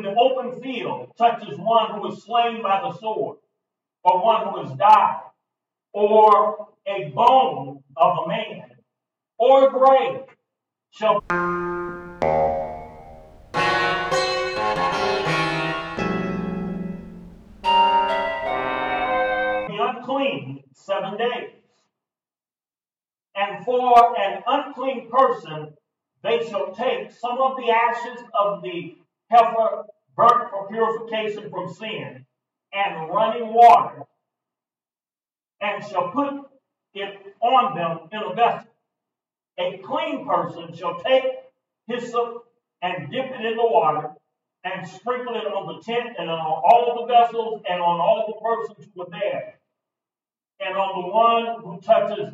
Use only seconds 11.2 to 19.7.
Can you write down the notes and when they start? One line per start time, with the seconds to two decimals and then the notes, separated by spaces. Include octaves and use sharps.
11.30 F3
12.22 D#2
13.54 A#2 E3 F#3
14.11 F#4 C5
14.56 G#2
14.76 F2
14.92 G#2 G3
15.25 D#3 E3 E4
15.97 B1 F3 G3 A3 E5 G#5
17.64 G3 G#3 C#4 A#5
18.08 E5
18.45 B1 E2 C3 F#5
19.06 G#2 C5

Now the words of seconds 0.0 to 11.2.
the open field touches one who is slain by the sword, or one who has died, or a bone of a man, or a grave, shall